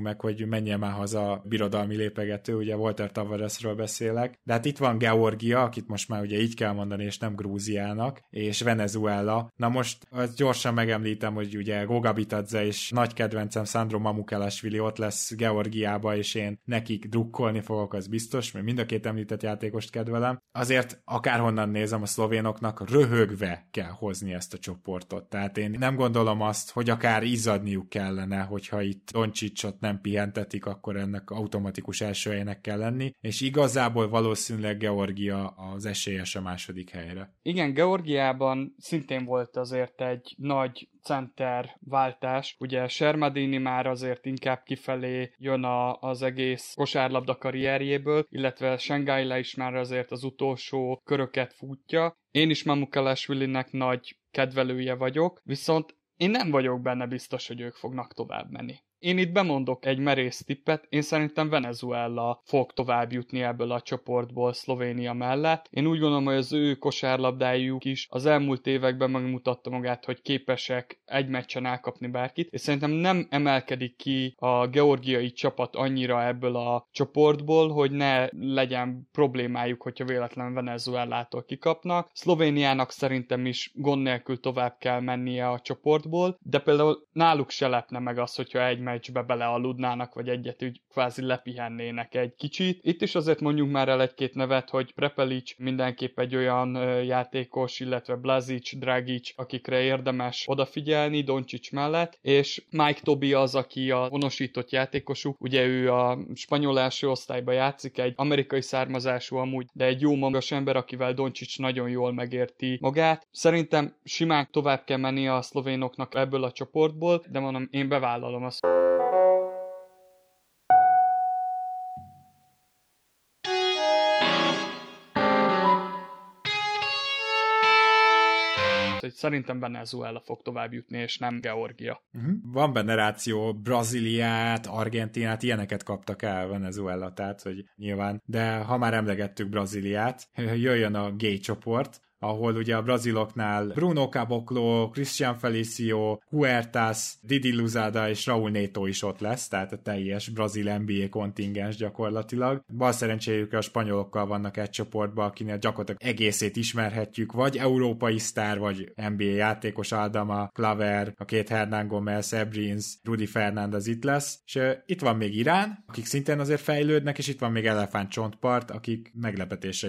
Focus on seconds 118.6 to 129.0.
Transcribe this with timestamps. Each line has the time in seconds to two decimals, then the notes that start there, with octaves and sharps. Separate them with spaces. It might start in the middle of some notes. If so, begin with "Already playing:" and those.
118.63 F2
118.99 B3
119.11 F#3
120.70 F#5
123.45 F#4 G#4
123.77 D#4 G#5
124.21 E2 G3 C#4
125.16 G#3 C4 D4 G4
125.49 F#3
125.64 B5
126.46 G#4
126.82 C#5
127.19 A4
127.64 E4
128.57 G2 C5